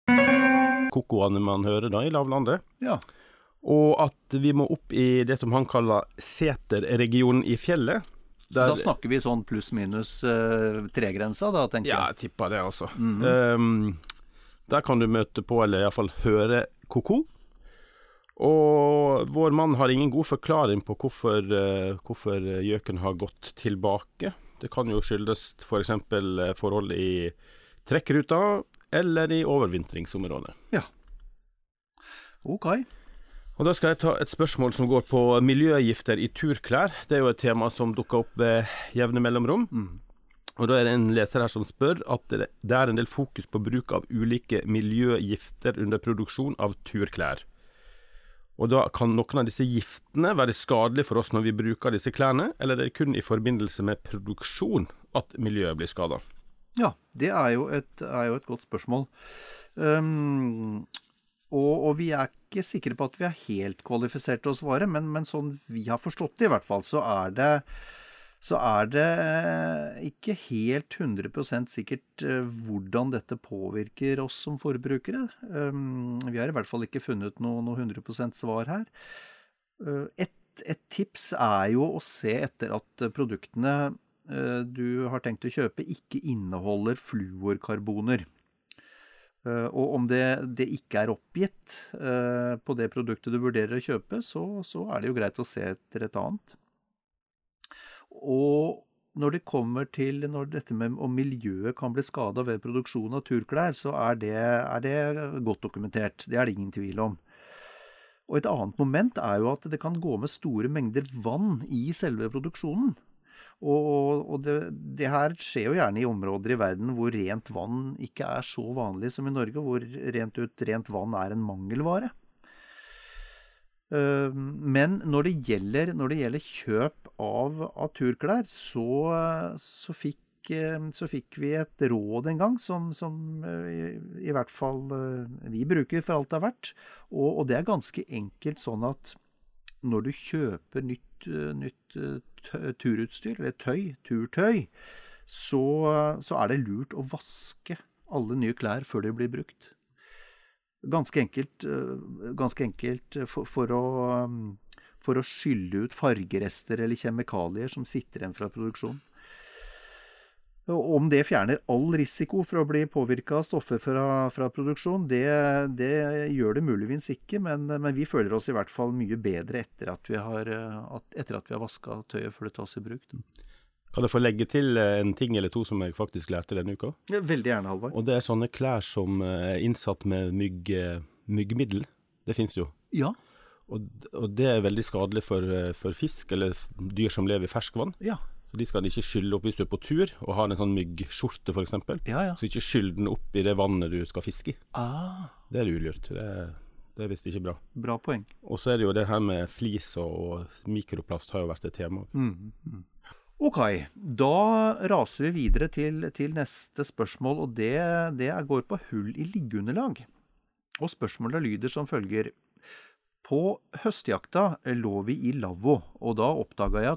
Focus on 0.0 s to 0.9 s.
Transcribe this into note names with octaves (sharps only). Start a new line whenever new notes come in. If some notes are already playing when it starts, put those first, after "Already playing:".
B3
C#5
C4